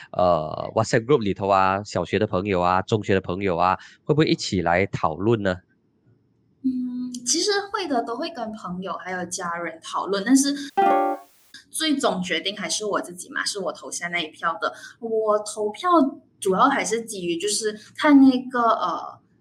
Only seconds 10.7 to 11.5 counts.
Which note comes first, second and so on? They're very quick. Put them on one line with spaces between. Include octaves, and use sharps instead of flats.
G4 F4 D4 C#5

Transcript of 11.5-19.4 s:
最终决定还是我自己嘛，是我投下那一票的。我投票主要还是基于就是看那个呃，